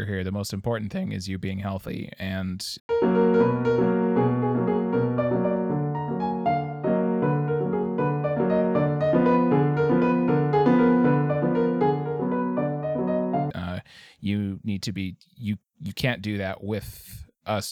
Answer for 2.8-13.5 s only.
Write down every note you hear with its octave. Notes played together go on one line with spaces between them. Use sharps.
A#4
F#3 A#3
A#4
A#4
B2 B4
A#4
F#3 A#3
B2 G#4
G#4
F#3 A#3
G#4
B2 A#4
D5
F#3 A#3
D5
D3
A#5
F#3 A#3
G#5
D3 F5
F#3 A#3 D#5
D3 B4
A#4
F#3 A#3
G#4
D3 B4
D5
F#3 A#3
D#5
D3 D5
D#5
F3 B3
B4
D3 G#4
A#4
F3 B3
B4
D3 A#4
G#4
F3 B3
A#4
D3 B4
D5
F3 B3
A#4
D3 G#4
A#4
F#3 B3
B4
D3 D5
D#5
F#3 B3
D#5
D3 F5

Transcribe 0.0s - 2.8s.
here the most important thing is you being healthy and